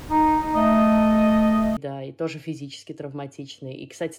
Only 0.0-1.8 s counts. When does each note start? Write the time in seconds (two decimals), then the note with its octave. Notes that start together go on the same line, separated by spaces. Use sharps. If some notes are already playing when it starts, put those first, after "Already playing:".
0.11 D#4
0.55 A3 D#5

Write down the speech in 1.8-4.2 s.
да, и тоже физически травматичный. И, кстати,